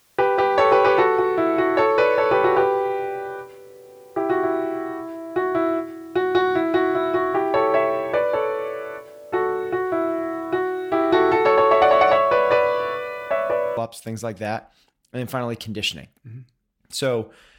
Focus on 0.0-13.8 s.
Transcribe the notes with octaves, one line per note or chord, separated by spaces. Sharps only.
G4 B4
G4 B4
A4 C#5
G4 B4
G4 B4
F#4 A4
F#4
E4
F#4
A4 C#5
B4 D5
A4 C#5
G4 B4
F#4 A4
G4 B4
E4 G4
F#4
E4
F#4
E4
F#4
F#4
E4
F#4
E4
F#4
E4 G4
A4 C#5
C#5 E5
B4 D5
A4 C#5
F#4 A4
F#4
E4
F#4
E4 G4
F#4 A4
F#4 A4
A4 C#5
A4 C#5
C#5 E5
D5 F#5
C#5 E5
D5 F#5
C#5 E5
B4 D5
B4 D5
C#5 E5
B4 D5